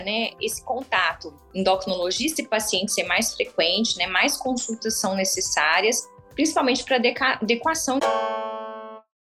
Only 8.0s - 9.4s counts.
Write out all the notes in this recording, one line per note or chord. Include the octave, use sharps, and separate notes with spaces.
A3 A#3 C#5 G5